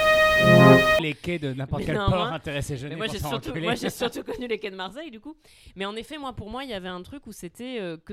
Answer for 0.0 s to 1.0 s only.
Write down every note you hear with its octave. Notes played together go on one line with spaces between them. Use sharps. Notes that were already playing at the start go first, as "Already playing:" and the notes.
Already playing: D#5
C3 F3 G#3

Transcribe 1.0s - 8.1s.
les quais de n'importe quel port intéressé jeune. Mais moi j'ai surtout, connu les quais de Marseille du coup. Mais en effet moi pour moi il y avait un truc où c'était euh, que